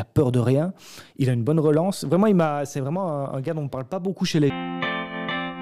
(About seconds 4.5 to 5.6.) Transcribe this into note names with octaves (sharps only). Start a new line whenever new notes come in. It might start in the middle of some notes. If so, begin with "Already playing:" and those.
Already playing: F3 C4
F3 A3 C4 D5
D5
F3 C4 D5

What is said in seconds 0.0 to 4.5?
a peur de rien, il a une bonne relance. Vraiment, il m'a, c'est vraiment un, un gars dont on parle pas beaucoup chez les